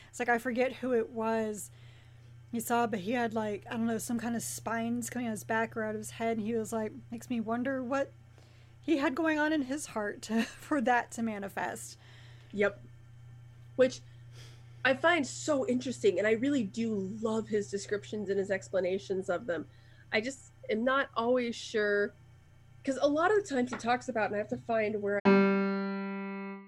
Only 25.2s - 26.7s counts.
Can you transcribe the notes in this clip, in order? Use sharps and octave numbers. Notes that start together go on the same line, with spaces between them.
G3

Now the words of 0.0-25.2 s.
It's like I forget who it was. He saw, but he had like I don't know some kind of spines coming out of his back or out of his head, and he was like, makes me wonder what he had going on in his heart to, for that to manifest. Yep. Which I find so interesting, and I really do love his descriptions and his explanations of them. I just am not always sure because a lot of the times he talks about, and I have to find where